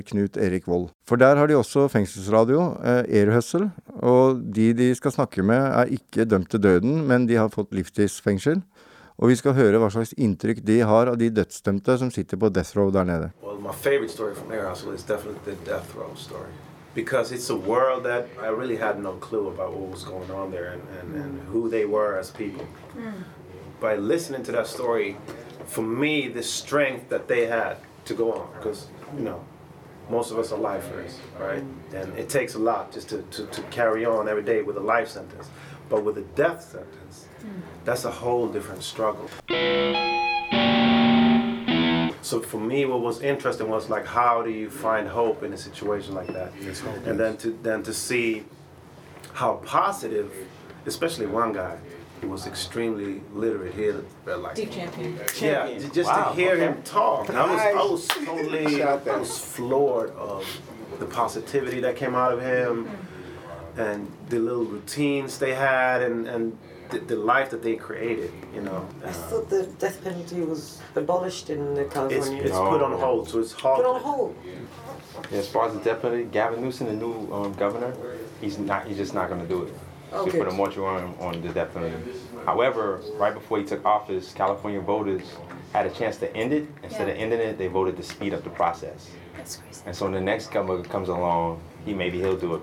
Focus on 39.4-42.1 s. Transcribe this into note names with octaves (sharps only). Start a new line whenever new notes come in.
F4 B4
G#5
A#3 F#4 G4 D5
B3 E4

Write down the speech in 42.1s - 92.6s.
So for me, what was interesting was like, how do you find hope in a situation like that? And then to then to see how positive, especially one guy who was extremely literate here, like Deep champion. yeah, Champion. j- just Wow, to hear okay. him talk, I was I was totally I was floored of the positivity that came out of him. Mm-hmm. and the little routines they had and, and the, the life that they created, you know. I thought the death penalty was abolished in uh, It's, California. it's put on hold, so it's Put on hold. Yeah, as far as the death penalty, Gavin Newsom, the new um, governor, he's not. He's just not going to do it. Oh, He put a moratorium on the death penalty. However, right before he took office, California voters had a chance to end it. Instead of ending it, they voted to speed up the process. That's crazy. And so when the next governor comes along, he maybe he'll do it.